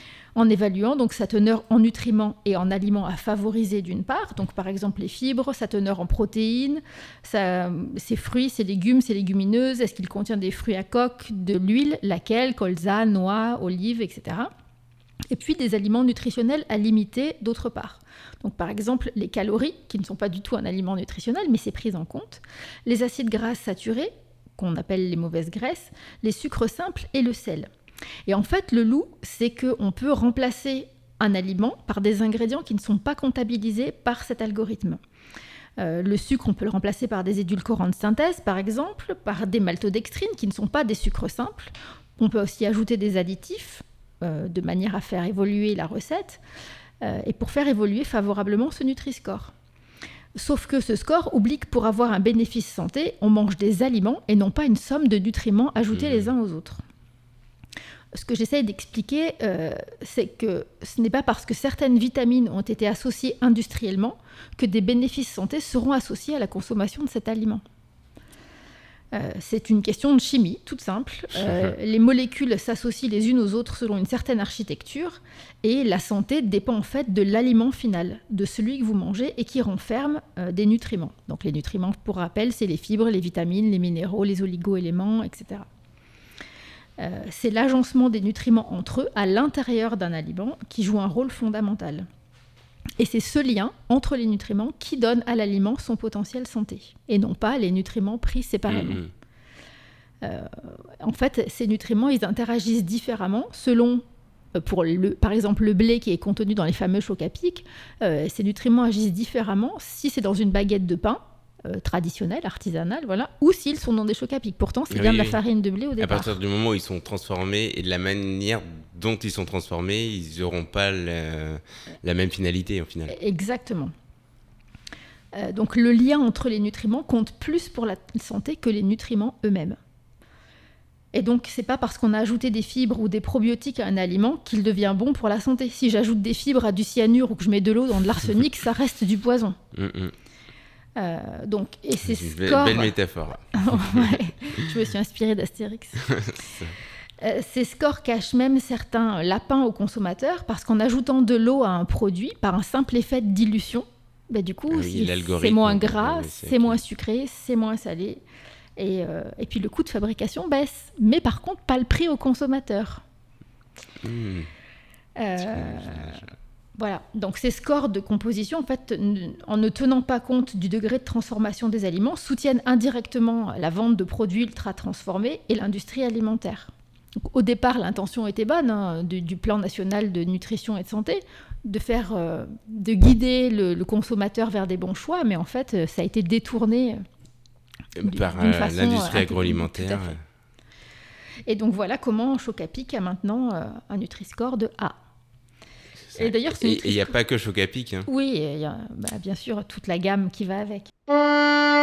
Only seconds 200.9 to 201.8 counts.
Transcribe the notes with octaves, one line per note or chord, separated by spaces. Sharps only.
D4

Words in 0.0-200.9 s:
en évaluant donc sa teneur en nutriments et en aliments à favoriser d'une part, donc par exemple les fibres, sa teneur en protéines, ses fruits, ses légumes, ses légumineuses, est-ce qu'il contient des fruits à coque, de l'huile, laquelle, colza, noix, olives, etc. Et puis des aliments nutritionnels à limiter d'autre part. Donc par exemple les calories, qui ne sont pas du tout un aliment nutritionnel, mais c'est pris en compte, les acides gras saturés, qu'on appelle les mauvaises graisses, les sucres simples et le sel. Et en fait, le loup, c'est qu'on peut remplacer un aliment par des ingrédients qui ne sont pas comptabilisés par cet algorithme. Euh, le sucre, on peut le remplacer par des édulcorants de synthèse, par exemple, par des maltodextrines qui ne sont pas des sucres simples. On peut aussi ajouter des additifs euh, de manière à faire évoluer la recette euh, et pour faire évoluer favorablement ce Nutri-Score. Sauf que ce score oublie que pour avoir un bénéfice santé, on mange des aliments et non pas une somme de nutriments ajoutés Mhm. les uns aux autres. Ce que j'essaye d'expliquer, euh, c'est que ce n'est pas parce que certaines vitamines ont été associées industriellement que des bénéfices santé seront associés à la consommation de cet aliment. Euh, c'est une question de chimie, toute simple. Euh, les molécules s'associent les unes aux autres selon une certaine architecture et la santé dépend en fait de l'aliment final, de celui que vous mangez et qui renferme euh, des nutriments. Donc les nutriments, pour rappel, c'est les fibres, les vitamines, les minéraux, les oligo-éléments, etc. Euh, c'est l'agencement des nutriments entre eux à l'intérieur d'un aliment qui joue un rôle fondamental. Et c'est ce lien entre les nutriments qui donne à l'aliment son potentiel santé, et non pas les nutriments pris séparément. Mhm. En fait, ces nutriments, ils interagissent différemment selon, euh, pour le, par exemple, le blé qui est contenu dans les fameux chocs à pic, euh, ces nutriments agissent différemment si c'est dans une baguette de pain euh, traditionnelle, artisanale, voilà, ou s'ils sont dans des chocs à pic. Pourtant, c'est Oui, bien de la farine de blé au À départ. partir du moment où ils sont transformés et de la manière dont ils sont transformés, ils n'auront pas la, la même finalité au final. Exactement. Euh, donc le lien entre les nutriments compte plus pour la santé que les nutriments eux-mêmes. Donc le lien entre les nutriments compte plus pour la santé que les nutriments. Et donc, c'est pas parce qu'on a ajouté des fibres ou des probiotiques à un aliment qu'il devient bon pour la santé. Si j'ajoute des fibres à du cyanure ou que je mets de l'eau dans de l'arsenic, ça reste du poison. Euh, donc, et ces C'est scores. belle métaphore. Ouais, je me suis inspirée d'Astérix. Euh, ces scores cachent même certains lapins aux consommateurs parce qu'en ajoutant de l'eau à un produit par un simple effet de dilution, bah, du coup, Ah oui, c'est- moins gras, ouais, c'est moins sucré, c'est moins salé. Et, euh, et puis le coût de fabrication baisse. Mais par contre, pas le prix au consommateur. Mm. Euh, voilà, donc ces scores de composition, en fait, en ne tenant pas compte du degré de transformation des aliments, soutiennent indirectement la vente de produits ultra transformés et l'industrie alimentaire. Donc, au départ, l'intention était bonne hein, du, du plan national de nutrition et de santé, de faire, euh, de guider le, le consommateur vers des bons choix, mais en fait, euh, ça a été détourné. Par euh, façon, l'industrie agroalimentaire. Et donc voilà comment Chocapic a maintenant euh, un Nutri-Score de A. Et d'ailleurs, il n'y a pas que Chocapic. Hein. Oui, il y a bah, bien sûr toute la gamme qui va avec.